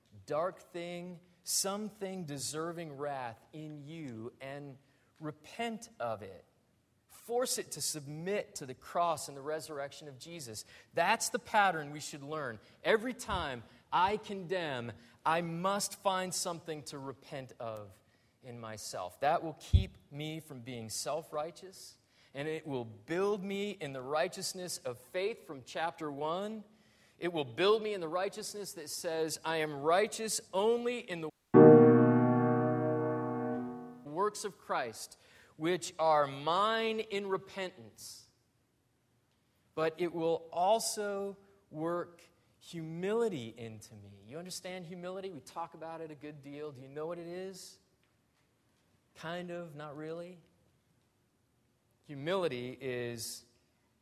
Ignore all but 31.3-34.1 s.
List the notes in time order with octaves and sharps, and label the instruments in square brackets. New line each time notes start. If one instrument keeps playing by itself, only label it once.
[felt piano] B2 D#3 A#3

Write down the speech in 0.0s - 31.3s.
dark thing, something deserving wrath in you and repent of it. Force it to submit to the cross and the resurrection of Jesus. That's the pattern we should learn. Every time I condemn, I must find something to repent of in myself. That will keep me from being self righteous and it will build me in the righteousness of faith from chapter 1. It will build me in the righteousness that says, I am righteous only in the